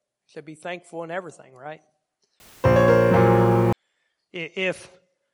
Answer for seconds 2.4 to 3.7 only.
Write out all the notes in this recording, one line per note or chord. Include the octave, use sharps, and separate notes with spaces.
A#1 C5
C#5
A#4 C5
A#2 F#3